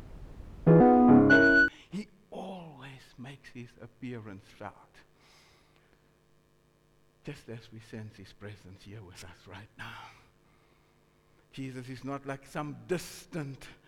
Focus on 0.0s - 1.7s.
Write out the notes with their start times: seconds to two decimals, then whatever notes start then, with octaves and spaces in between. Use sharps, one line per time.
0.66 E3 D#4 F4 G#4
0.80 B3
1.08 G#2 C#3
1.30 C#4 E4 A#4 F#6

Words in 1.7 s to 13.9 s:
he always makes his appearance felt. Just as we sense his presence here with us right now. Jesus is not like some distant